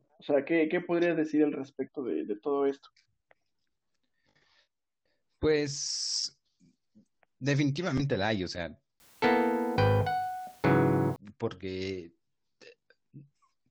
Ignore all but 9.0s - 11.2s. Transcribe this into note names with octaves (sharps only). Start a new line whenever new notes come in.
A#3 B3 E4 A4
G#1 B4 G5
F#5
G#2 C#3 E3 F#3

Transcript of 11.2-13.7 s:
porque